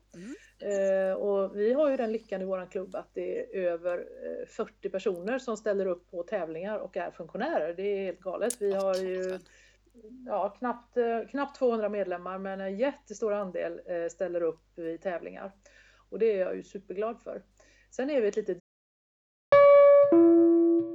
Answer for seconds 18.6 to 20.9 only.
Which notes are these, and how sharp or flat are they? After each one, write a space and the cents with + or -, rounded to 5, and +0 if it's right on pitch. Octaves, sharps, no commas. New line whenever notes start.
C#5 +45
E4 +35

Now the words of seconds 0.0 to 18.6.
Mm. Eh, och vi har ju den lyckan i vår klubb att det är över 40 eh, personer som ställer upp på tävlingar och är funktionärer. Det är helt galet. Vi har ju ja, knappt, eh, knappt 200 medlemmar men en jättestor andel eh, ställer upp i tävlingar. Och det är jag ju superglad för. Sen är vi ett litet